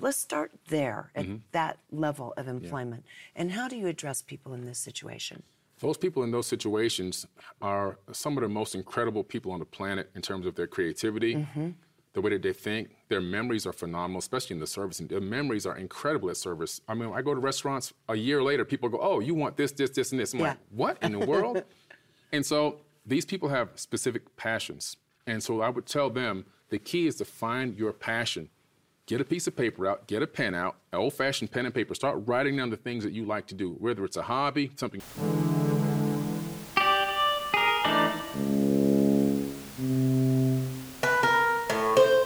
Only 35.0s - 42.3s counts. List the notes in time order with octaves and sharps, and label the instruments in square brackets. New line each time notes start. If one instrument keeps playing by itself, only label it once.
[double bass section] D3 E3 G#3
[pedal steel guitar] G4 D5
D5
G#4 A#4
E3 A3 D4 D#4 D5
[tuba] C#2
C3
[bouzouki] B4
A#4
A2
C5